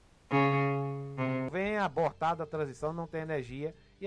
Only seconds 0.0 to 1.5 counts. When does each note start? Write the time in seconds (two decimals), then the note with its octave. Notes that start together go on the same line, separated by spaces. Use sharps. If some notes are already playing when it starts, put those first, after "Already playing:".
0.31 C#3
1.18 C3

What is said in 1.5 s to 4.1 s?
venha abortar da transição, não tem energia. E